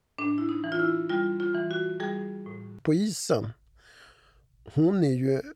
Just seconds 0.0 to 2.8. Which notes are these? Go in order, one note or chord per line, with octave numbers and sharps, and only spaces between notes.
A2 D4
E4
D#4
E3
F4
E4
G3 F4
F4
E3
F#4
G3 G#4
A2